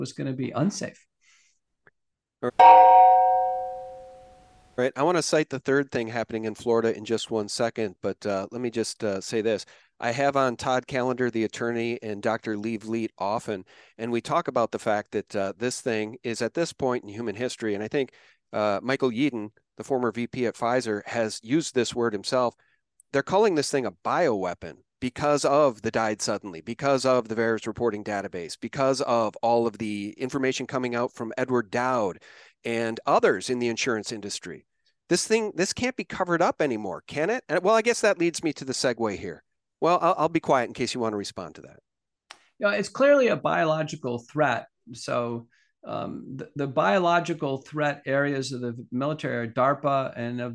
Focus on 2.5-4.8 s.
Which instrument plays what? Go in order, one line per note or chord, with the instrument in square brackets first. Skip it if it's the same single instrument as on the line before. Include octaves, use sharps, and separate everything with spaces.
[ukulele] C5 F#5 A#5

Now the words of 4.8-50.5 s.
right. I want to cite the third thing happening in Florida in just one second, but uh, let me just uh, say this. I have on Todd Callender, the attorney, and Dr. Lee Vliet often, and we talk about the fact that uh, this thing is at this point in human history. And I think uh, Michael Yeadon, the former VP at Pfizer, has used this word himself. They're calling this thing a bioweapon because of the died suddenly, because of the VAERS reporting database, because of all of the information coming out from Edward Dowd and others in the insurance industry. This thing, this can't be covered up anymore, can it? And, well, I guess that leads me to the segue here. Well, I'll, I'll be quiet in case you want to respond to that. Yeah, it's clearly a biological threat. So um, the, the, biological threat areas of the military are DARPA and of